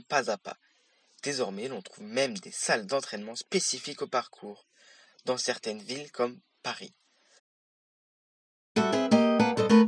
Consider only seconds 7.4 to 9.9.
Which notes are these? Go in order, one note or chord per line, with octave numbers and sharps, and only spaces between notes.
G3 F#4 A4 E5
C4 G#4 B4 E5
A#3 G4 D#5
A#3 B4 F5 F#5 A5
G2 A4 C5 D#5
A3 B3 A#4 B4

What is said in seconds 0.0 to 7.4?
pas à pas. Désormais, l'on trouve même des salles d'entraînement spécifiques au parcours, dans certaines villes comme Paris.